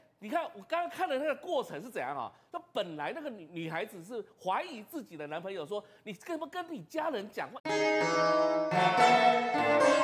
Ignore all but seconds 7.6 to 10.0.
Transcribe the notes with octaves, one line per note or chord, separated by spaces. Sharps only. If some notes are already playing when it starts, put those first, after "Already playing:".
D#4 G#4
E3 D#4
F3 F#3 A3
A#3 A4 E5
A2 D4
C#4 D#4 C5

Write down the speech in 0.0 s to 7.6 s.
你看我刚刚看的那个过程是怎样啊？那本来那个女女孩子是怀疑自己的男朋友，说你跟不跟你家人讲话？